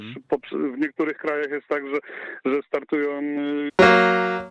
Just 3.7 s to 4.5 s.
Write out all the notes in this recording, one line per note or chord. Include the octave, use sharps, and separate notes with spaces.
F#3 A#3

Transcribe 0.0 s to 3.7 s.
też w niektórych krajach jest tak, że, że startują